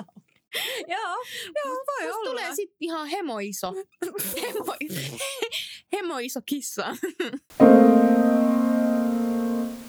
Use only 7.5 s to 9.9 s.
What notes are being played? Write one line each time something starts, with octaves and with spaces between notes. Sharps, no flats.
A3 A#3 C4 D#5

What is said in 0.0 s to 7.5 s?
Joo, joo, voi olla. tulee sitten ihan hemoiso. Hemo, hemoiso kissa.